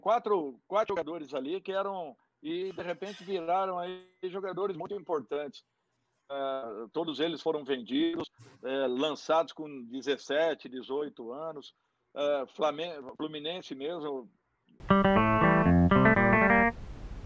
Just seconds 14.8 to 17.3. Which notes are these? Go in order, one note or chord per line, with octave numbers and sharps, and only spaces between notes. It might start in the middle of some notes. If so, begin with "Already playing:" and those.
G3
G3
A2 A3
E3 G3
F2
C3 G3
A3
A#2 G3
A3
G3
A#3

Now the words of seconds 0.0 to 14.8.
quatro, quatro jogadores ali que eram. E de repente viraram aí jogadores muito importantes. É, todos eles foram vendidos, é, lançados com 17, 18 anos. Flamengo, Fluminense mesmo,